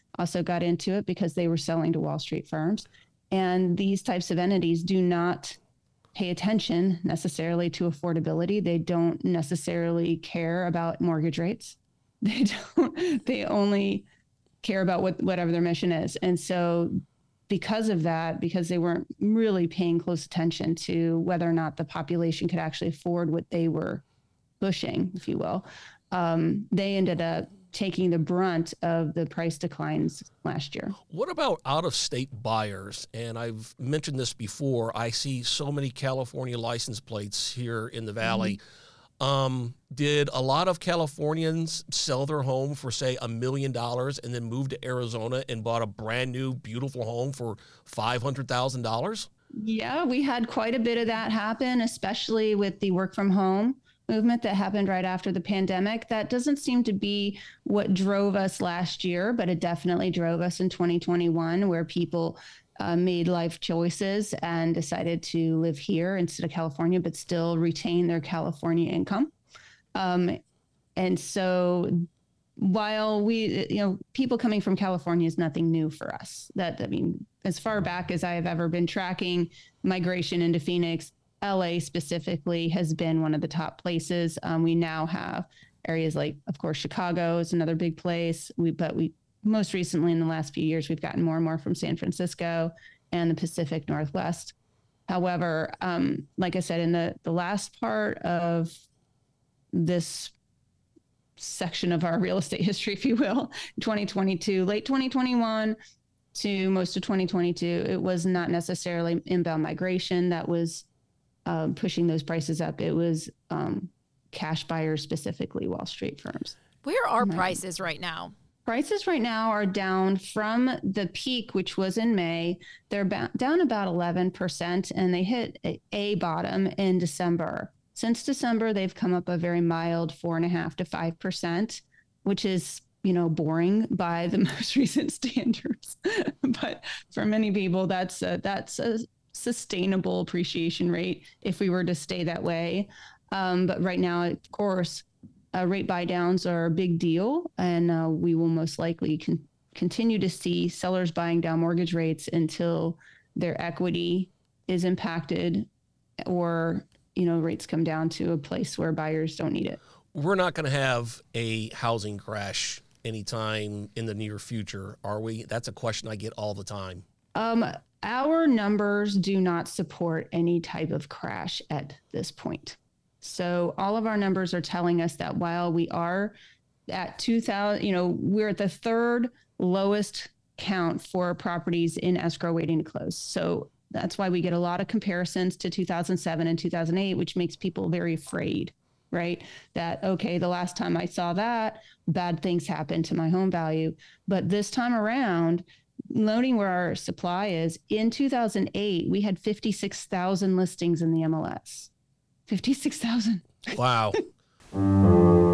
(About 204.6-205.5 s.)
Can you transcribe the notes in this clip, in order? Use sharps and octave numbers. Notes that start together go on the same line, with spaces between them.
G2
F2